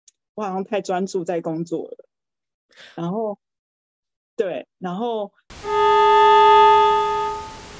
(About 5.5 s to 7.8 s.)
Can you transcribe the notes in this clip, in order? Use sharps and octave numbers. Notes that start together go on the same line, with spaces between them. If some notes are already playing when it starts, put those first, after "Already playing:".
G#4 A5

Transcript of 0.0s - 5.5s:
我好像太专注在工作了。然后，对，然后